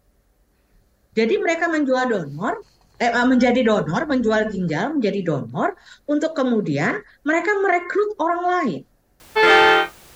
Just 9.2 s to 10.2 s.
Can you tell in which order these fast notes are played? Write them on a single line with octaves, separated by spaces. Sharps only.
A4 F3 D#4 G4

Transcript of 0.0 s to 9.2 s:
Jadi mereka menjual donor Eh, eh, menjadi donor, menjual ginjal menjadi donor untuk kemudian mereka merekrut orang lain